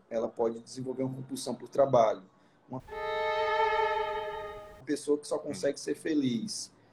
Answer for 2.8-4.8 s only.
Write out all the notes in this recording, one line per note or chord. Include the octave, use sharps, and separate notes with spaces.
G#4 A4 D#5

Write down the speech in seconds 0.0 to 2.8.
ela pode desenvolver uma compulsão por trabalho. Uma